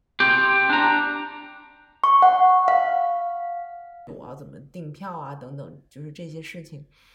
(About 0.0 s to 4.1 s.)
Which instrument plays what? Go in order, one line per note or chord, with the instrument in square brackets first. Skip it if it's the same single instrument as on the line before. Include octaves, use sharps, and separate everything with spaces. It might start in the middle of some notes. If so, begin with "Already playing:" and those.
[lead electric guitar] C4 G4
D4 A#5
[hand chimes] C#6
F#5
F5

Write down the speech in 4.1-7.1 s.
我要怎么订票啊？等等，就是这些事情。